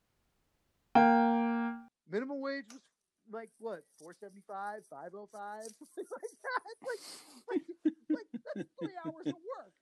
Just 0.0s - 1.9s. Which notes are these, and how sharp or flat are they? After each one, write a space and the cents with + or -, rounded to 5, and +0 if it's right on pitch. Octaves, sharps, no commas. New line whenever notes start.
A#3 +0 G5 +0